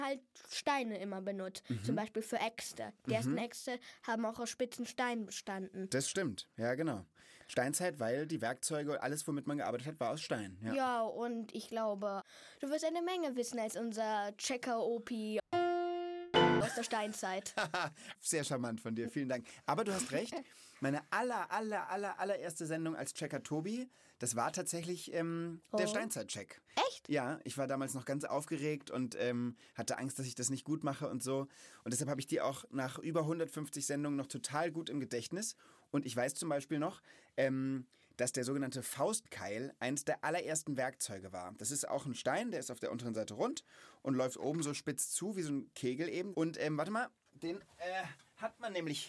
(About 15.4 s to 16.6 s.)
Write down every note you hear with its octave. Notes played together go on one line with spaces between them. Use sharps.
F4
G1 F3 B3 A4 B4 F#7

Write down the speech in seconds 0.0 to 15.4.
halt Steine immer benutzt, zum Beispiel für Äxte. Die ersten Äxte haben auch aus spitzen Steinen bestanden. Das stimmt, ja genau. Steinzeit, weil die Werkzeuge, alles, womit man gearbeitet hat, war aus Stein. Ja. Ja, und ich glaube, du wirst eine Menge wissen als unser Checker-Opi